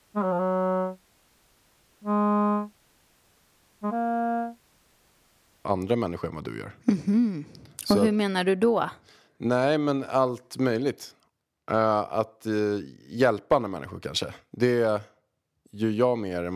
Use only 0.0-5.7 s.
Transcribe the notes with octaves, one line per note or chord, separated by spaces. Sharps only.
G#3
F#3
F3
F#3
G#3
G#3
A#3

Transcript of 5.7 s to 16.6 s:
andra människor än vad du gör. Så- Och hur menar du då? Nej, men allt möjligt. Eh, att uh, hjälpa andra människor kanske. Det gör jag mer än